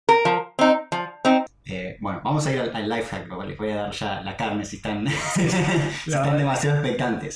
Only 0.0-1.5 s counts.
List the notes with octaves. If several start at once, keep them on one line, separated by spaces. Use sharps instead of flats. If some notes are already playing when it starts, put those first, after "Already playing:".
A#4
F3
C4 D#4
F3
C4 D#4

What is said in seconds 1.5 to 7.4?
Eh, bueno, vamos a ir al, al life hack, lo cual les voy a dar ya la carne si están, si están demasiado expectantes.